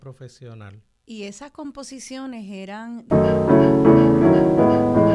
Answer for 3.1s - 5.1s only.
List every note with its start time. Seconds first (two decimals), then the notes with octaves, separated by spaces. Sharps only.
3.11 F#2 D#3 A3 D#4
3.48 C#3 F#3 A3 C#4 E4
3.85 E2 C#3 E3 A3
4.21 D#3 F#3 C#4 E4
4.58 A2 G#3 B3 E4
4.94 A2 E3 G#3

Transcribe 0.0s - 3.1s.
profesional. ¿Y esas composiciones eran